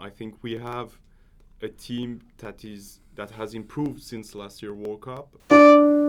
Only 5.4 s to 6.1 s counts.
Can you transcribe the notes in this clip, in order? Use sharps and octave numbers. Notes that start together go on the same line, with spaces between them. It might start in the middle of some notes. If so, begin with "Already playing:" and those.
D4 D5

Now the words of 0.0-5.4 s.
I think we have a team that is that has improved since last year World Cup.